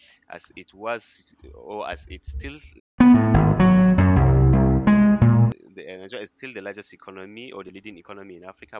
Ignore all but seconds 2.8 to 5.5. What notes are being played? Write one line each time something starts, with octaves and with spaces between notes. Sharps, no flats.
B3
A2
G#1
F#3
F#2
C2
C2
G#3
A#2